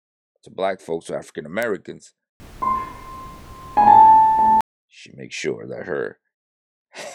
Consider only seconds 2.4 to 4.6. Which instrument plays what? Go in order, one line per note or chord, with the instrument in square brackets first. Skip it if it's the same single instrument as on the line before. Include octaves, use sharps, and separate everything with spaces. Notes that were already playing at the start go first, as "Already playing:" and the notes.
[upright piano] C6
G#5
A5
A5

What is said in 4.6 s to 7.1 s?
She makes sure that her